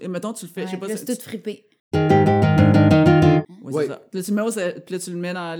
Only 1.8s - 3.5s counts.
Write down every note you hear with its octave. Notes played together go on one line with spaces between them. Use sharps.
D#3 G#4
G#2 G4
G#2 G4
D#3 D#4
G#2 D4
D#3 D4
D#3 D#4
D#3 F4
D3 F4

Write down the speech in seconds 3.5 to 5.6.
Ouais, Ouais. c'est ça. Puis là, tu le mets au sa- puis là, tu le mets dans.